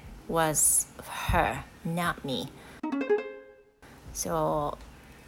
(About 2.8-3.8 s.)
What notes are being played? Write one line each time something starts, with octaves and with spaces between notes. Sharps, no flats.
D#4
C#4
C5
G#4
C5